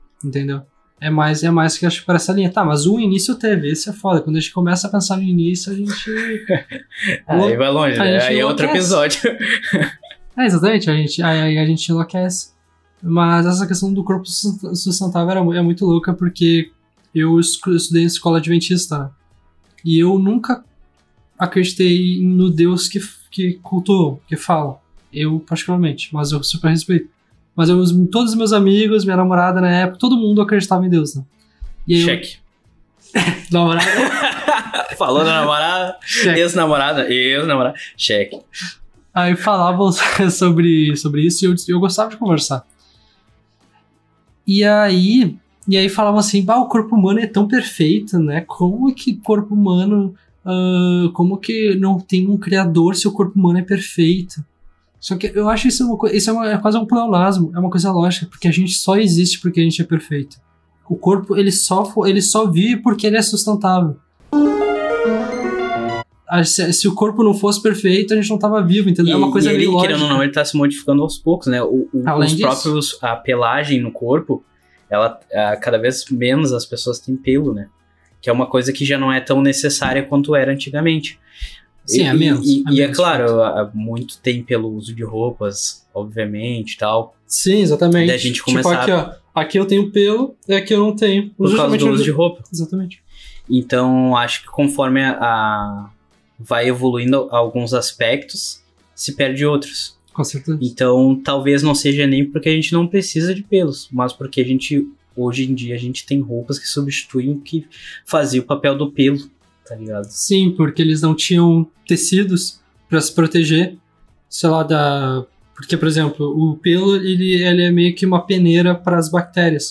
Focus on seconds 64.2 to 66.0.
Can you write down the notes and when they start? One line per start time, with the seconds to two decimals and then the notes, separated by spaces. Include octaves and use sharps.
64.33 D4
64.45 G#4
64.61 F5
64.75 D#5
64.90 A#4
65.05 A3
65.19 B3
65.32 C7
65.44 F#4
65.59 F5
65.76 A#2
65.89 B5